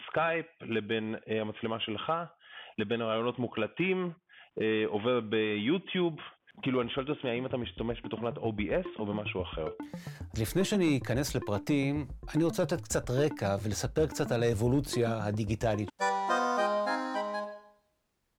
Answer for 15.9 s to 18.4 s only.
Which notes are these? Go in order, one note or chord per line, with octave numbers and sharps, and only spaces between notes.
G3 B4 D5
B3 F4 C5 D#5
G#3 D#5 G5
C4 D#4 F5 G#5
G#3 G5 B5
G#5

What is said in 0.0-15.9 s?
סקייפ לבין אה, המצלמה שלך, לבין הראיונות מוקלטים, אה, עובר ביוטיוב. כאילו, אני שואל את עצמי, האם אתה משתמש בתוכנת OBS או במשהו אחר? אז לפני שאני אכנס לפרטים, אני רוצה לתת קצת רקע ולספר קצת על האבולוציה הדיגיטלית